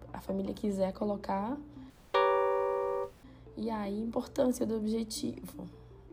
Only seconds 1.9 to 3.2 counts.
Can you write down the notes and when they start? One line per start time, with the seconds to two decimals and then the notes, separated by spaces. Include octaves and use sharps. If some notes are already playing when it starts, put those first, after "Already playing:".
2.14 G4 B4 C#5 A#5 D6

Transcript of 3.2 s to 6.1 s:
E aí, importância do objetivo.